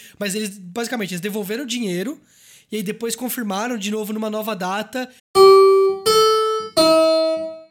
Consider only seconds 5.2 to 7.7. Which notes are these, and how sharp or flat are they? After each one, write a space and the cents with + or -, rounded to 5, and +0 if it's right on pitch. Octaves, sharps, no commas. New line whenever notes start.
G4 -20
A4 -10
E4 -45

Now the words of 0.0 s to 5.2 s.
mas eles, basicamente, eles devolveram o dinheiro. E aí depois confirmaram de novo numa nova data.